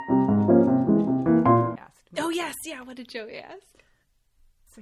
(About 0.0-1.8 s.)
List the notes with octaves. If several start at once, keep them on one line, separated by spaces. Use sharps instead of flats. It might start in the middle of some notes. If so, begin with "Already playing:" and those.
Already playing: A#5
C3 G3
G#2
F3 A#3 C#4
C3
E3 G#3
C3
E3 A#3
A#2 C6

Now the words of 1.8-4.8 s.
asked me. Oh yes, yeah, what did Joey ask? So